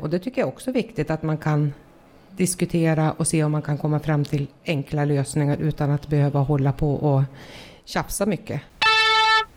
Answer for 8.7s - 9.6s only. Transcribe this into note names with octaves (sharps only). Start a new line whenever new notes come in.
A4 A5